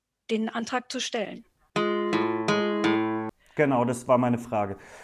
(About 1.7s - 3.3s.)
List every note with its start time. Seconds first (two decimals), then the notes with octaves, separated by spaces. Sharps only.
1.76 G#3 F4
2.13 A2
2.48 G#3 E4
2.61 F4
2.72 E4
2.84 A2